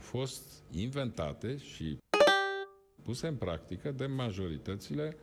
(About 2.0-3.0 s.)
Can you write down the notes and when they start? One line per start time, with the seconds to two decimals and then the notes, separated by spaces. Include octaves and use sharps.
2.14 G#4
2.20 D5
2.27 G4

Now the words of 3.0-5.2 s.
puse în practică de majoritățile